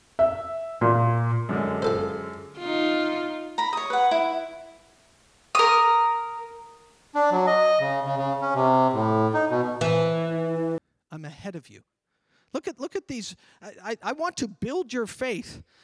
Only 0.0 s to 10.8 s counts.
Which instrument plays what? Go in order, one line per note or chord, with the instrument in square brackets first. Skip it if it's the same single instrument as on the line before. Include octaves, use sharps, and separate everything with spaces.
[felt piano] E5
A#2
[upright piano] F#2 D3 G#3
[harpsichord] F4 A4 C5
[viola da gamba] D#4 F4
[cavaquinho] A#5 B5
C#5 D#6
B4 F#5
E4
[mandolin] A#4 D#6
[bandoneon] D4
F#3
D#5
C#3
C#3
C#3
C#4
C3
A2
D#4
B2
[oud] E3